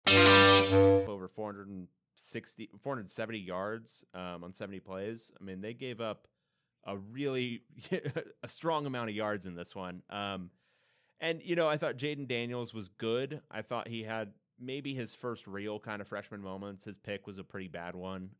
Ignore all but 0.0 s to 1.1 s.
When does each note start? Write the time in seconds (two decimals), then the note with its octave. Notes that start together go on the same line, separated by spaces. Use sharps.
0.07 G2 G3
0.17 F3
0.26 G3
0.69 G2